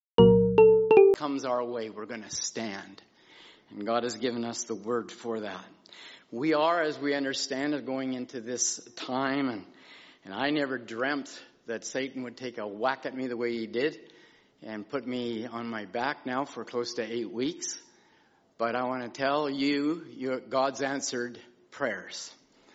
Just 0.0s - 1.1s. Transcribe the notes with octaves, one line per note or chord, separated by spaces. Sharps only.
C2 A#2 F#3 A#4
A4
A4
G4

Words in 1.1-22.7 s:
comes our way, we're going to stand. And God has given us the word for that we are, as we understand it, going into this time, and, and I never dreamt that Satan would take a whack at me the way he did and put me on my back now for close to eight weeks. But I want to tell you, God's answered prayers.